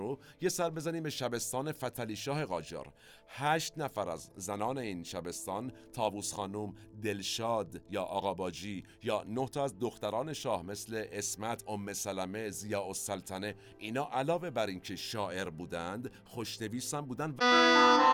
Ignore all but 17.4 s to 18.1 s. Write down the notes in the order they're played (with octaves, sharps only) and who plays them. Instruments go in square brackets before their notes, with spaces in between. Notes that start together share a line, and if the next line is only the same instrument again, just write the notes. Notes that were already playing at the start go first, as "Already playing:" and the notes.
Already playing: [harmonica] B3
[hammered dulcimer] E4
D4
[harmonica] C4 [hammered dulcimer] D4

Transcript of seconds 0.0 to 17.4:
رو یه سر بزنیم به شبستان فتلی شاه قاجار. هشت نفر از زنان این شبستان تابوس خانوم دلشاد یا آقا باجی یا نه تا از دختران شاه مثل اسمت ام سلمه زیا السلطنه اینا علاوه بر اینکه شاعر بودند خوشنویس هم بودند